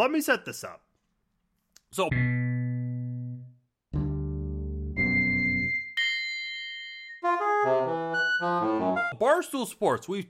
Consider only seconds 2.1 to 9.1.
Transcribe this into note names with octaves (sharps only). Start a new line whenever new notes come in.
B2
D2 D3 G3
F1 F#2 B2 C7
A#6 C7 G7
F4
G#4
C3
E3
F#6
F3
A2
F#2
F5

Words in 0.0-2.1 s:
Let me set this up. So,